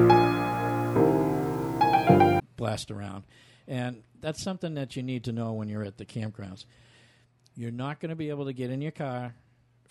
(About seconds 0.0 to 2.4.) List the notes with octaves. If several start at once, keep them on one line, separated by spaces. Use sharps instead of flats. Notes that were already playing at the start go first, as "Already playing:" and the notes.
Already playing: A#1 A#2 F3
G#5
C2 C3 D#3
G#5
G5
G1 G2 F3 F5
G5